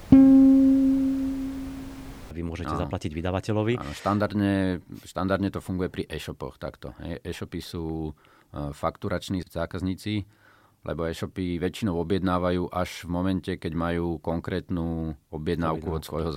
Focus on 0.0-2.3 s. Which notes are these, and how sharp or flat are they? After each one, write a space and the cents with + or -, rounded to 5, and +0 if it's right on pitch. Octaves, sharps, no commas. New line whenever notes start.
C4 +45